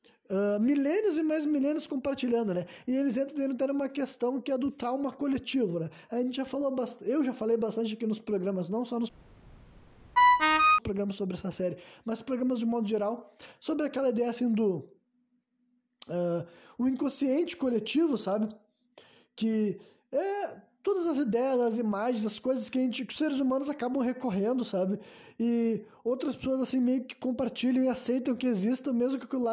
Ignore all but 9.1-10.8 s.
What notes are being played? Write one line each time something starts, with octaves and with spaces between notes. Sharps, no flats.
B5
D#4
D#6